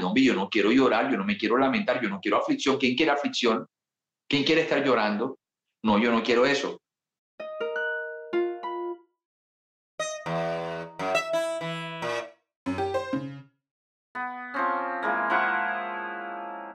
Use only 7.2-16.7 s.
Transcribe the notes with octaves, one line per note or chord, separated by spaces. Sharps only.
D#5
A#4
F#6
F4
B5
D#5
E2
F#2
E5
E4
E3
A#2
F#2
G4
C5
C#3
B3
F3 C4 C#4
E3 G#3 A#3
F3 E4 F#5 C#6